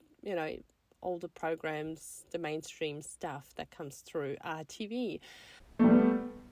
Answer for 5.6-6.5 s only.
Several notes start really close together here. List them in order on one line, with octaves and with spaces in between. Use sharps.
A3 G3 B3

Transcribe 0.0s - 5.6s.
you know, all the programs, the mainstream stuff that comes through our TV.